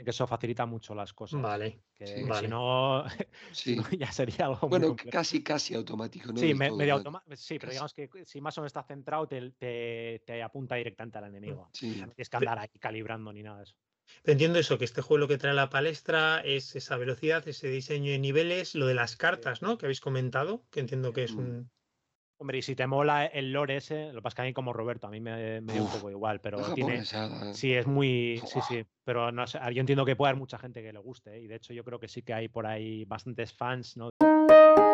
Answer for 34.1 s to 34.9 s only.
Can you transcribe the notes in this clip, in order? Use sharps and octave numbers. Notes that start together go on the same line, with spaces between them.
D#4
D#5
G#4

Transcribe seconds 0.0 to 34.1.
que eso facilita mucho las cosas. Vale. Que, si, no, ya sería algo Bueno, casi, casi automático. ¿no? Sí, medio automático. Sí, pero digamos que si más o menos está centrado, te, te, apunta directamente al enemigo. No tienes que andar ahí calibrando ni nada de eso. Entiendo eso, que este juego lo que trae a la palestra es esa velocidad, ese diseño de niveles, lo de las cartas, ¿no? Que habéis comentado, que entiendo que es un. Hombre, y si te mola el lore ese, lo que pasa que a mí como Roberto, a mí me, me dio un poco igual, pero tiene. ¿eh? Sí, es muy. Sí, sí. Pero no sé, yo entiendo que puede haber mucha gente que le guste, ¿eh? y de hecho yo creo que sí que hay por ahí bastantes fans, ¿no?